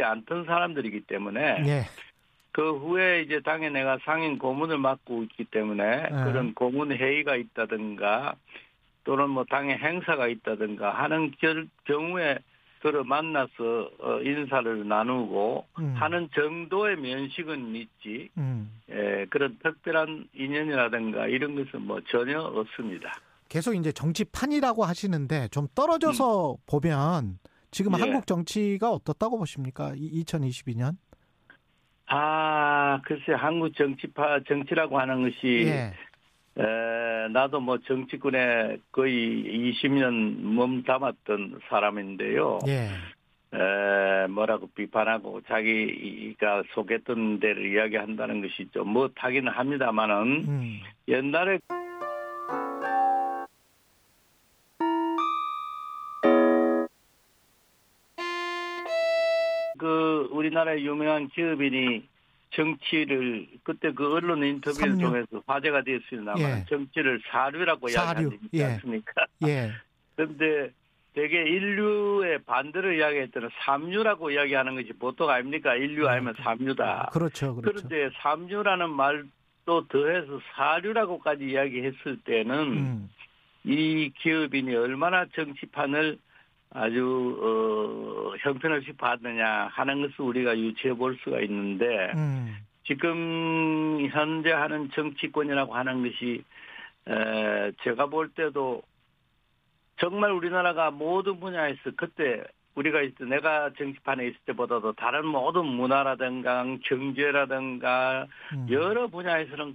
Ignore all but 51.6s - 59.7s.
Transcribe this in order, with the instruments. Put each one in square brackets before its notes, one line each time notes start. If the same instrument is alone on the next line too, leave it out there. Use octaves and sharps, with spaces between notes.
[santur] F4
D5
B3 C#4 A4
C#5 G5 A5
[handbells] E4 A#5
D6 D#6
B3 E4 G#4 C#5 D#5
[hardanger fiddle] F4
E5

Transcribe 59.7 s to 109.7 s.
그 우리나라의 유명한 기업인이 정치를 그때 그 언론 인터뷰를 삼류. 통해서 화제가 되었습니다만 예. 정치를 사류라고 사류. 이야기하지 예. 않습니까? 예. 그런데 되게 인류의 반대를 이야기했더니 삼류라고 이야기하는 것이 보통 아닙니까? 인류 아니면 삼류다. 그렇죠. 그렇죠. 그런데 삼류라는 말도 더해서 사류라고까지 이야기했을 때는 음. 이 기업인이 얼마나 정치판을 아주 어 형편없이 봤느냐 하는 것을 우리가 유추해 볼 수가 있는데 음. 지금 현재 하는 정치권이라고 하는 것이 에 제가 볼 때도 정말 우리나라가 모든 분야에서 그때 우리가 있을 때 내가 정치판에 있을 때보다도 다른 모든 문화라든가 경제라든가 음. 여러 분야에서는